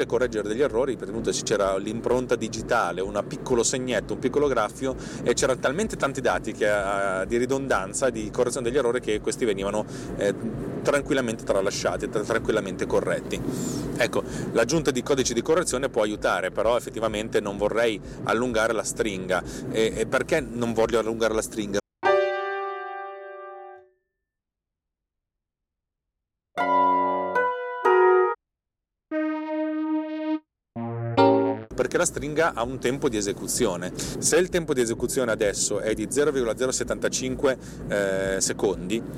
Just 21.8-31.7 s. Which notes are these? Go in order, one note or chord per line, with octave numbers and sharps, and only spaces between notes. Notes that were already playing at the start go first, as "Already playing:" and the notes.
F#4 G4 D5
F#2 C#4 D5 F5 B5
B4
F#4 G#4 A#4
D#4
A#2
A2 C#4 G4 A#4